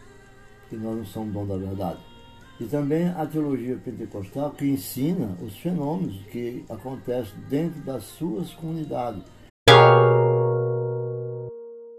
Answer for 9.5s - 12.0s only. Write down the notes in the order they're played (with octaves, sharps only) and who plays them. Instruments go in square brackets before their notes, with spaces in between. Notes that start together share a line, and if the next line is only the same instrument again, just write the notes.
[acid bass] B2 [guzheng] G4 G#4 B4 [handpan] A#4 [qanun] C#5 F5